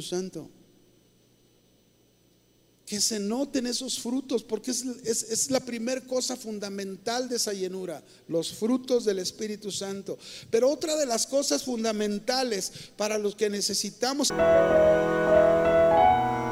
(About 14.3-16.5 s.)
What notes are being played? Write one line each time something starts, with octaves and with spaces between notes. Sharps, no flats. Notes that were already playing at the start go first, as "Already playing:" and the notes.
Already playing: E3 G#3 D#4 F#4
E5
C#5
D#5
D#5
E5
E5
G#5
B2 A#3 E4 F#5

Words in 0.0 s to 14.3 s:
Santo que se noten esos frutos, porque es, la primera cosa fundamental de esa llenura, los frutos del Espíritu Santo. Pero otra de las cosas fundamentales para los que necesitamos